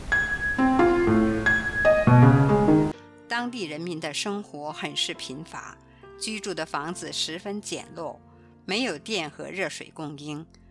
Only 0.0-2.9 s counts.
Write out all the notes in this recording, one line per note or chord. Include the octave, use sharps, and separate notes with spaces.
G#6
C4
F4
A2
G#6
D#5
B2
C#3
G#3
D#3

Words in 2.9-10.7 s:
当地人民的生活很是贫乏，居住的房子十分简陋，没有电和热水供应，